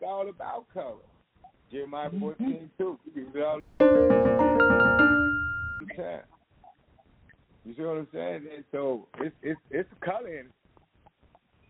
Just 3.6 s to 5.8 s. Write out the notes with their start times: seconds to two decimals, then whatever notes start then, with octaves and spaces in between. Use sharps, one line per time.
3.80 D4 C5
3.95 A#3
4.10 A#2
4.25 A#2
4.39 D4 A#5
4.55 A#3 F6
4.70 A#2
4.80 A#2 F6
4.99 D4 F6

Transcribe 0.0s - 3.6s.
all about color. Jeremiah 14, 2, we use it all